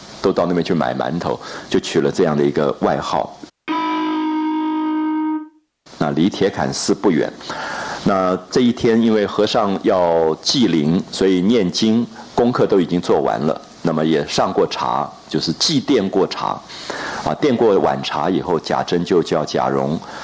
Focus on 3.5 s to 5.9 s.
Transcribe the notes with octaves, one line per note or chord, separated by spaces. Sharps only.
D#4 B5